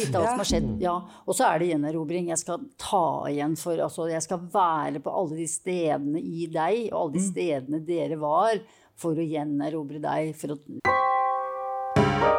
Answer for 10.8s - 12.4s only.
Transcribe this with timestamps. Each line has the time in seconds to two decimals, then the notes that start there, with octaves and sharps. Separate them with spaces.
10.85 G4 C5 C#6 B6
11.96 C#2 G2
12.21 A#4 D5 D#5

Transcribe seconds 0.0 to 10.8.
vite alt som har skjedd. Ja. Og så er det gjenerobring. Jeg skal ta igjen for altså, Jeg skal være på alle de stedene i deg, og alle de stedene dere var, for å gjenerobre deg, for å,